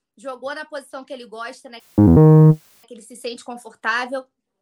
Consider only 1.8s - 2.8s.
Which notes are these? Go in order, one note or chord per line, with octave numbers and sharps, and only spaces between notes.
G#2
E2
D#3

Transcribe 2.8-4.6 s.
Que ele se sente confortável.